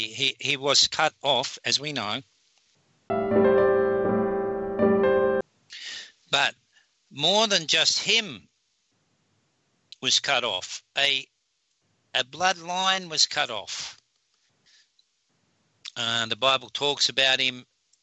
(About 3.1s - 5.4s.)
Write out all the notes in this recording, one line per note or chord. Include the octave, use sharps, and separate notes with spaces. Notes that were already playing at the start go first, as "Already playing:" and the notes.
Already playing: A2 G3 E5 F5
A2 G3 D5
C5
D5
A2 G3
A2 G3 D5
C5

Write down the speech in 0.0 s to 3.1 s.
He, he was cut off, as we know.